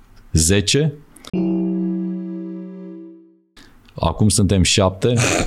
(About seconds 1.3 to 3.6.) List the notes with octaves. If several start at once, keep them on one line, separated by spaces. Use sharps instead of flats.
F#3 E4 G4